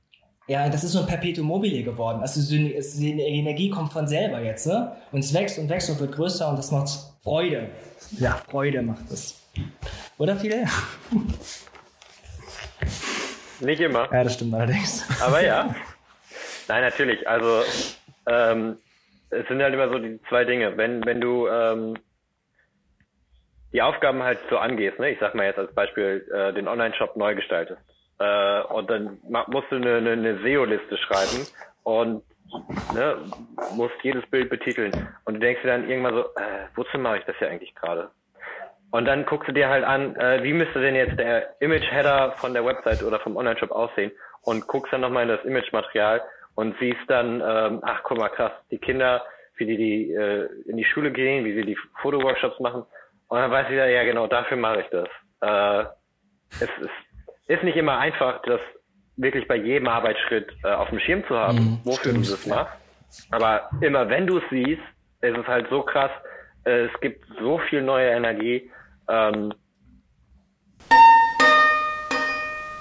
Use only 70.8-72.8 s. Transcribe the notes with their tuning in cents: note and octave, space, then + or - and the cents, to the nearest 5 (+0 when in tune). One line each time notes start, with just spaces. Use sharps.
A#5 -35
D#5 -30
D#5 -25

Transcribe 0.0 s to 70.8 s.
ja, das ist so ein Perpetuum mobile geworden. Also die Energie kommt von selber jetzt, ne? Und es wächst und wächst und wird größer und das macht Freude. Ja, Freude macht es. Oder viele? Nicht immer. Ja, das stimmt allerdings. Aber ja. Nein, natürlich. Also ähm, es sind halt immer so die zwei Dinge. Wenn, wenn du ähm, die Aufgaben halt so angehst, ne? ich sag mal jetzt als Beispiel, äh, den Online-Shop neu gestaltest, äh, und dann musst du eine, eine, eine SEO-Liste schreiben und ne, musst jedes Bild betiteln. Und du denkst dir dann irgendwann so, äh, wozu mache ich das ja eigentlich gerade? Und dann guckst du dir halt an, äh, wie müsste denn jetzt der Image-Header von der Website oder vom Online-Shop aussehen und guckst dann nochmal in das Image-Material und siehst dann, ähm, ach guck mal krass, die Kinder, wie die, die äh, in die Schule gehen, wie sie die Fotoworkshops machen. Und dann weiß ich ja, ja genau, dafür mache ich das. Äh, es ist, ist nicht immer einfach, das wirklich bei jedem Arbeitsschritt äh, auf dem Schirm zu haben, mhm, wofür stimmt. du das machst. Aber immer wenn du es siehst, ist es halt so krass, äh, es gibt so viel neue Energie. Ähm,